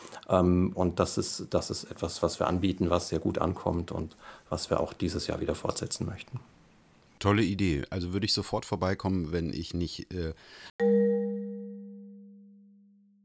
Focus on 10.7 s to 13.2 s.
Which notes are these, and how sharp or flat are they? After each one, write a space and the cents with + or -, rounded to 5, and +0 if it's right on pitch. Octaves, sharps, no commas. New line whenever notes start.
G3 +40 A#4 +30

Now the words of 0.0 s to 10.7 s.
Ähm, und das ist, das ist etwas, was wir anbieten, was sehr gut ankommt und was wir auch dieses Jahr wieder fortsetzen möchten. Tolle Idee. Also würde ich sofort vorbeikommen, wenn ich nicht äh,